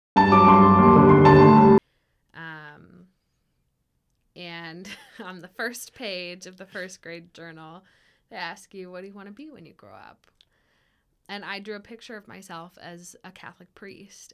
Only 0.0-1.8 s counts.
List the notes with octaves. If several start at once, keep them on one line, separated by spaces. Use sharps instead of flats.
G2 A5
F#3 D6
G2 C6
F#3
D#2
D3 G3
D#2 C6
D3 G3 A5
A2
G3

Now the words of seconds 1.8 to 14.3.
Um, and on the first page of the first grade journal, they ask you, "What do you want to be when you grow up?" And I drew a picture of myself as a Catholic priest.